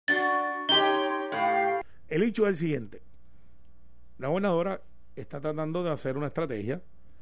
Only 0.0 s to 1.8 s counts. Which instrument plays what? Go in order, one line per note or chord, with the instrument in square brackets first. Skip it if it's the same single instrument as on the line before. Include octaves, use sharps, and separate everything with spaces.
[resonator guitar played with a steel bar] D4 F#4 [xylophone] A6
[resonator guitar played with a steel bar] D#4 G4 [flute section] C#5 C6 [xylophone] G7
[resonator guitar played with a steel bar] A2 [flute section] G4 F5